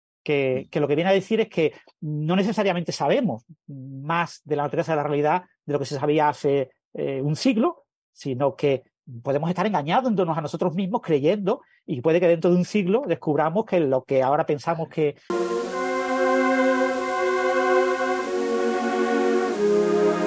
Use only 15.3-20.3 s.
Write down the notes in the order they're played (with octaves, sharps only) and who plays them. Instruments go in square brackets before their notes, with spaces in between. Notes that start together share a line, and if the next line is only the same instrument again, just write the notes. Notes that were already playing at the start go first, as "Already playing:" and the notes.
Already playing: [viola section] F#3 A#3 F4 A#4
C4 F#4 C5
C4 F#4 C5
A#3 C#4 F#4
F3 G#3 D#4 G#4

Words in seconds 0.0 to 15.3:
que, que, lo que viene a decir es que no necesariamente sabemos más de la naturaleza de la realidad de lo que se sabía hace eh, un siglo, sino que podemos estar engañándonos a nosotros mismos creyendo y puede que dentro de un siglo descubramos que lo que ahora pensamos que